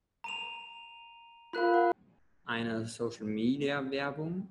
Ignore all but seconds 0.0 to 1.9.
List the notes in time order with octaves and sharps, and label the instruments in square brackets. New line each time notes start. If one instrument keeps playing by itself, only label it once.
[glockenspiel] A#5 D#7 F7
[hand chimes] F4 A#4 F5 [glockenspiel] B5 F#6
[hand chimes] F#5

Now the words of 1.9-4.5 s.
eine Social Media Werbung?